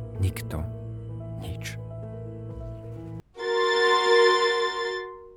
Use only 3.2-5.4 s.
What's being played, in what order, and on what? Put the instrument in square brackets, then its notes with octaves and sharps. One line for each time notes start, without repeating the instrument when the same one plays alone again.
[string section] F#4 A#4 C6 A6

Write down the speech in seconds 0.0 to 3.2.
nikto nič.